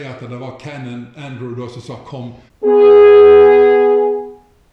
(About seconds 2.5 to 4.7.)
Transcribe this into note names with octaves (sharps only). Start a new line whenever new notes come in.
B3 G#4